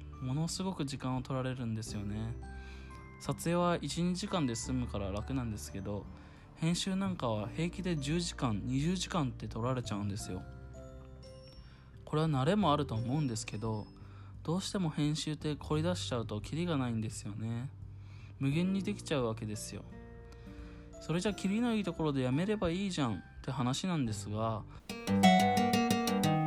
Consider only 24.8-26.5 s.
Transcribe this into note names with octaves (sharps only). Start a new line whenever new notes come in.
A#3
G2
F#3 E5 F#5
G2
A#3
A#3
A#3
G2
D#3